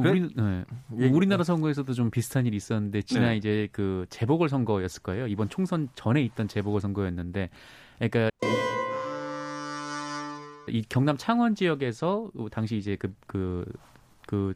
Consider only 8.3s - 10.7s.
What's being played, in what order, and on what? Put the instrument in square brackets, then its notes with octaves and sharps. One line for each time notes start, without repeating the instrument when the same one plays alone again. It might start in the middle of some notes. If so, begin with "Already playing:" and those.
[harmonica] B4 [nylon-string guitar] C5
[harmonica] D3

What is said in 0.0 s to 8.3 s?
그래- 우리 네. 우리나라 선거에서도 좀 비슷한 일이 있었는데 지난 네. 이제 그 재보궐 선거였을 거예요. 이번 총선 전에 있던 재보궐 선거였는데, 그러니까